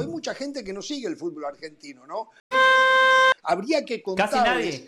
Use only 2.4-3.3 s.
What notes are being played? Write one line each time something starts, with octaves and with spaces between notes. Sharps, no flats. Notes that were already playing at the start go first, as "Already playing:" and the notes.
C5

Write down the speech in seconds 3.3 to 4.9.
Habría que contar. Casi nadie.